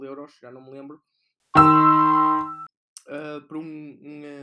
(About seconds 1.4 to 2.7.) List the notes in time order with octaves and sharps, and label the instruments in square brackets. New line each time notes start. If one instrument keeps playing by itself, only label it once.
[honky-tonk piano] D#3 E6 [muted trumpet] C6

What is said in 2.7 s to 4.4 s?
uh, por um, um,